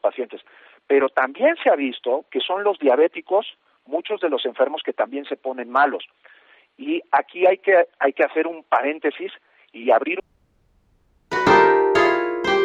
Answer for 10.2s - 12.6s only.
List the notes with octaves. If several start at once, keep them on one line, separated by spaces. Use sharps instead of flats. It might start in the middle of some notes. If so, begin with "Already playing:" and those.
F#4 B4
D#4 F4 G4 A4 A#4 C5
E4 F4 G#4 C#5
G4 C5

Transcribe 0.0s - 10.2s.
pacientes, pero también se ha visto que son los diabéticos muchos de los enfermos que también se ponen malos. Y aquí hay que, hay que hacer un paréntesis y abrir